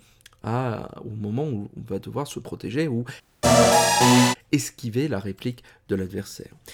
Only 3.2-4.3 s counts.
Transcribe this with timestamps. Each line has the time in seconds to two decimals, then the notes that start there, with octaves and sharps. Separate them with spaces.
3.43 E2 B2 F#3 A#3 D5 E5
3.71 G#5 A#5
4.00 B2 F#3 B3 A5 B5